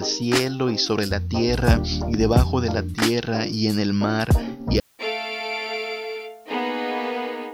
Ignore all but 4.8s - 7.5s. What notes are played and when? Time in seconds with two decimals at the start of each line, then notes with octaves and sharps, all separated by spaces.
4.99 A3 A4 F5 D7
6.49 A#3 B3 D#4 G#4